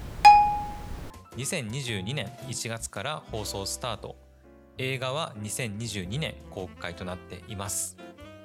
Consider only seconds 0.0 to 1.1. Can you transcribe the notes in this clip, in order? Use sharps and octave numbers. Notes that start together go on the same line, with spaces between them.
G#5